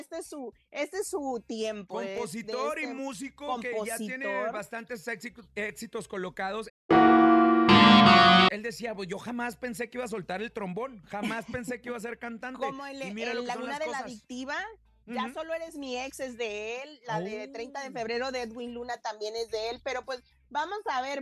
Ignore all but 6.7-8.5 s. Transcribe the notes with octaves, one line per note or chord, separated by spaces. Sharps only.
E3 A#3 F4 F#4
G#2 D3 A#3 F4
F#3 D6 D#6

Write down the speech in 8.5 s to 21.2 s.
Él decía, pues yo jamás pensé que iba a soltar el trombón, jamás pensé que iba a ser cantante. Como el, y mira el lo que son Laguna las de la. Adictiva. Ya solo eres mi ex es de él, la de Oh. 30 de febrero de Edwin Luna también es de él, pero pues vamos a ver,